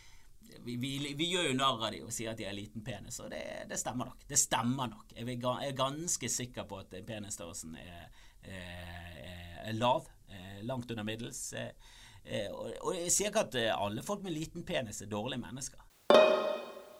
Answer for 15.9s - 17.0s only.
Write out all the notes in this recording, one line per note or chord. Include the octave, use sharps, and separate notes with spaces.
D5 D#5